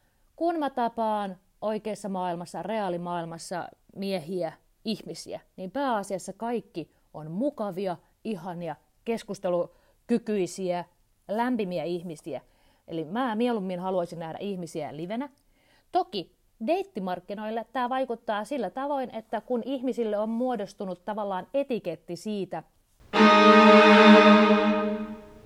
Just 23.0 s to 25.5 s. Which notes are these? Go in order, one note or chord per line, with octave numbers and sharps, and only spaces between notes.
G#3 A3 D#4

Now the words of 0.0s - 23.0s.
kun mä tapaan oikeassa maailmassa, reaalimaailmassa miehiä, ihmisiä, niin pääasiassa kaikki on mukavia, ihania, keskustelukykyisiä, lämpimiä ihmisiä. Eli mä mieluummin haluaisin nähdä ihmisiä livenä. Toki deittimarkkinoille tämä vaikuttaa sillä tavoin, että kun ihmisille on muodostunut tavallaan etiketti siitä,